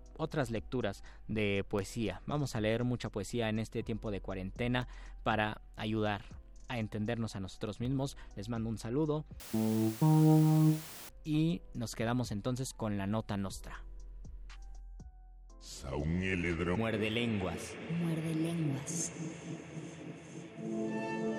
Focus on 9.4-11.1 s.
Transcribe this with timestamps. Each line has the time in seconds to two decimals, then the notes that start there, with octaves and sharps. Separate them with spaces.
9.53 A2
10.01 D#3